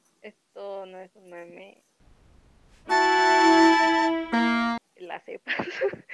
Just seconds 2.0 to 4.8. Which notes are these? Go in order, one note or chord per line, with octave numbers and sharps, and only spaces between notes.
E4 F#4 A5
A#3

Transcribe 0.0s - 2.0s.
esto no es un meme.